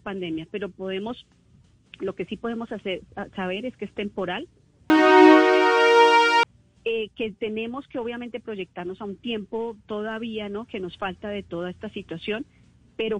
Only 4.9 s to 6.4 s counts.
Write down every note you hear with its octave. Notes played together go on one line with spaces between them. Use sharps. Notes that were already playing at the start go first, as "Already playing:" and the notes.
Already playing: D#4 F#4
A#4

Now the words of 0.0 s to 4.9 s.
pandemia, pero podemos lo que sí podemos hacer saber es que es temporal,